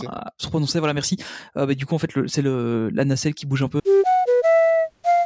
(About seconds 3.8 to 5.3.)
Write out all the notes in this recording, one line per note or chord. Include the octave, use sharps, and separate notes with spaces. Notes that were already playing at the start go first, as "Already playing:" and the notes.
G4
F#5
B4
E5
F5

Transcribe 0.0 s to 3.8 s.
enfin, euh, trop prononcés. Voilà, merci. Euh, bah, du coup, en fait, le- c'est le la nacelle qui bouge un peu.